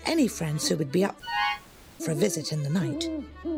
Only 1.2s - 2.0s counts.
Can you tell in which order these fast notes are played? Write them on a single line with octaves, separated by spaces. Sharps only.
F#6 A#5 G#5 C6 C#6